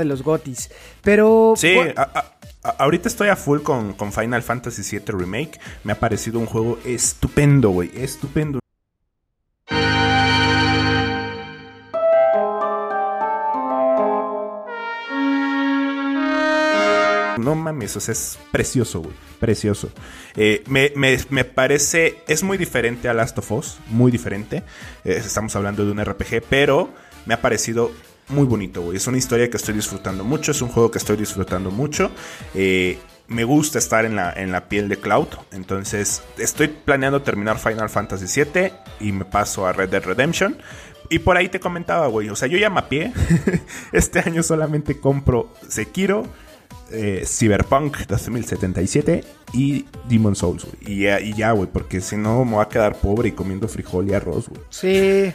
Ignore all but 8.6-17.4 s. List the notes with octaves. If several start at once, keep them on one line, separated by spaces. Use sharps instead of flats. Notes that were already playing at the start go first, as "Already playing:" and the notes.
D#2 G#2 C4 A#4 G5 F#6
E5
G5
G#3
D5
G5
A4
C4
E5
G#3
A#4
C#4
D#4
G#3 F5